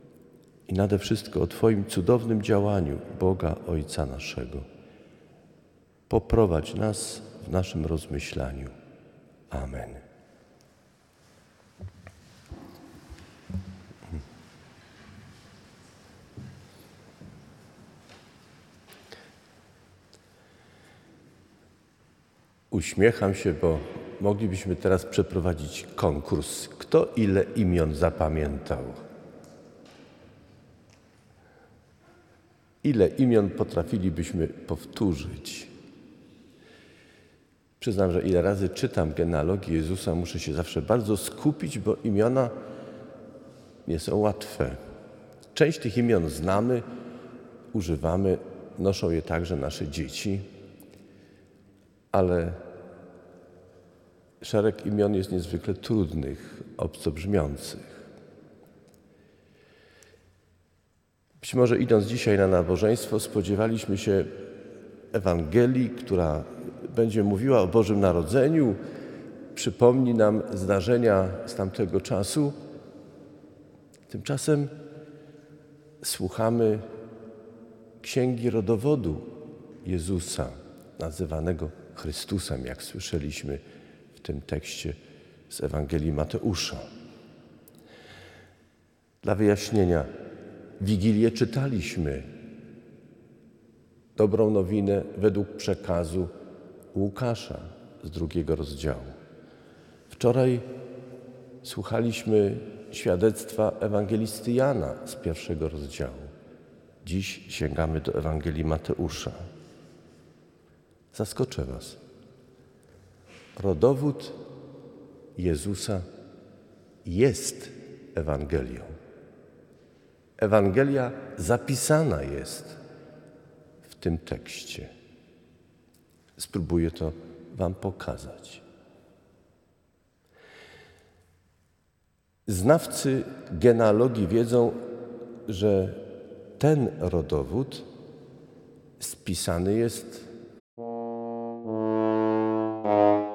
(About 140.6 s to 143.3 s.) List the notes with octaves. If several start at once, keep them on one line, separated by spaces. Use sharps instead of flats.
A#2
A2
G#2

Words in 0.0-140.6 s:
i nade wszystko o Twoim cudownym działaniu Boga Ojca naszego. Poprowadź nas w naszym rozmyślaniu. Amen. Uśmiecham się, bo moglibyśmy teraz przeprowadzić konkurs. Kto ile imion zapamiętał? Ile imion potrafilibyśmy powtórzyć? Przyznam, że ile razy czytam genealogię Jezusa, muszę się zawsze bardzo skupić, bo imiona nie są łatwe. Część tych imion znamy, używamy, noszą je także nasze dzieci, ale szereg imion jest niezwykle trudnych, obco brzmiących. Być może idąc dzisiaj na nabożeństwo, spodziewaliśmy się Ewangelii, która będzie mówiła o Bożym Narodzeniu, przypomni nam zdarzenia z tamtego czasu. Tymczasem słuchamy księgi rodowodu Jezusa, nazywanego Chrystusem, jak słyszeliśmy w tym tekście z Ewangelii Mateusza. Dla wyjaśnienia, Wigilię czytaliśmy. Dobrą nowinę według przekazu Łukasza z drugiego rozdziału. Wczoraj słuchaliśmy świadectwa ewangelisty Jana z pierwszego rozdziału. Dziś sięgamy do Ewangelii Mateusza. Zaskoczę Was. Rodowód Jezusa jest Ewangelią. Ewangelia zapisana jest tym tekście. Spróbuję to Wam pokazać. Znawcy genealogii wiedzą, że ten rodowód spisany jest